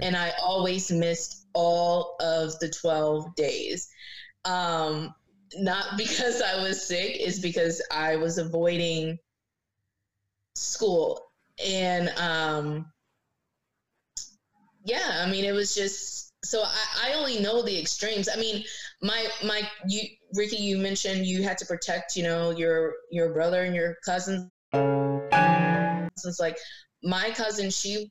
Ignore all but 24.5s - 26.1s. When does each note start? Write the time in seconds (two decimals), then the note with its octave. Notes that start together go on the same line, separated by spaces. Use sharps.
24.74 C#3 A4 C#5 F5
25.32 D3 E3 F3 G4 C#5 G#5 F#6
25.74 D5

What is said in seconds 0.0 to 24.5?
and I always missed all of the 12 days. Um, not because I was sick, it's because I was avoiding school. And um, yeah, I mean, it was just so I, I only know the extremes. I mean, my my you Ricky, you mentioned you had to protect, you know, your your brother and your cousins.